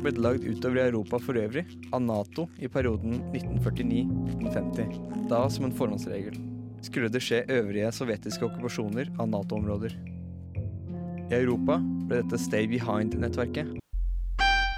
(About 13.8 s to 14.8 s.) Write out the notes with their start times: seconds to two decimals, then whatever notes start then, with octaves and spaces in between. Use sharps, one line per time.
13.93 F1
14.39 G5